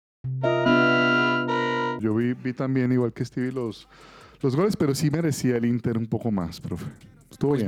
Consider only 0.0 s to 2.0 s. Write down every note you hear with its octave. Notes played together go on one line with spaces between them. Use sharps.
C3
F4 A#4 D#5 E5
B3 D4 F4 E5 B5 F6
A#4 B5